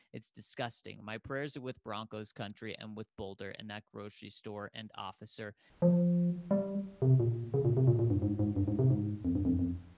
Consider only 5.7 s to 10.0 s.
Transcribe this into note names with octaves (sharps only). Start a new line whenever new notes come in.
F3
G3
C3
A#2
C#3
A#2
C3
A#2
A#2
G2
G#2
G#2
G2
G#2
C3
G#2
F2
G2
F2
F2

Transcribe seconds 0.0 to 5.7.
It's disgusting. My prayers are with Broncos country and with Boulder and that grocery store and officer